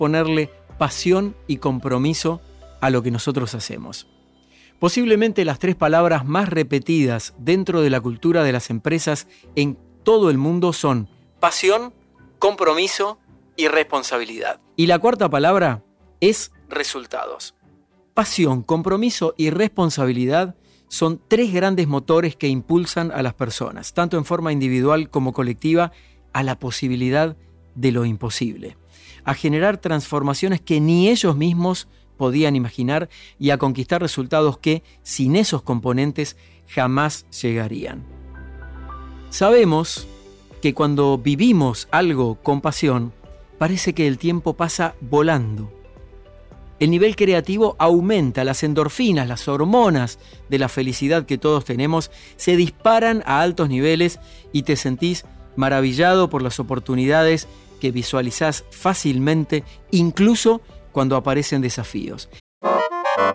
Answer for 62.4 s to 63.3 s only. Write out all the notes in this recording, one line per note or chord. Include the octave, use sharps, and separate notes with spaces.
F#3 G#3 A3 B3 F4 G#4
A#4 D#5 B5
F4
C#5 D5 G5 G#5 A#5 C6
G2 A3 B4 D5 E5 C6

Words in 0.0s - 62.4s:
ponerle pasión y compromiso a lo que nosotros hacemos. Posiblemente las tres palabras más repetidas dentro de la cultura de las empresas en todo el mundo son pasión, compromiso y responsabilidad. Y la cuarta palabra es resultados. Pasión, compromiso y responsabilidad son tres grandes motores que impulsan a las personas, tanto en forma individual como colectiva, a la posibilidad de lo imposible, a generar transformaciones que ni ellos mismos podían imaginar y a conquistar resultados que, sin esos componentes, jamás llegarían. Sabemos que cuando vivimos algo con pasión, parece que el tiempo pasa volando el nivel creativo aumenta, las endorfinas, las hormonas de la felicidad que todos tenemos se disparan a altos niveles y te sentís maravillado por las oportunidades que visualizás fácilmente, incluso cuando aparecen desafíos.